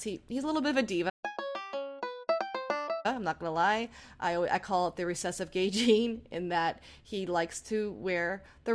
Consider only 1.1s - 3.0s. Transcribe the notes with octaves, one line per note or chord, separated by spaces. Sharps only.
G#5
C#5
G4
C#4
B4
E5
G5
C5
D4
E5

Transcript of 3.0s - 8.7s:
I'm not gonna lie. I I call it the recessive gay gene in that he likes to wear the